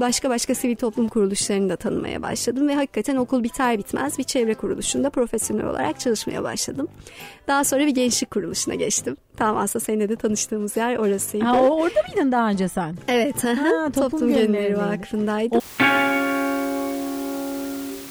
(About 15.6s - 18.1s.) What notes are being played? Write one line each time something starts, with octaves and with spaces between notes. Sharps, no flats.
A3 C#4 F4 G4 C#5 G#5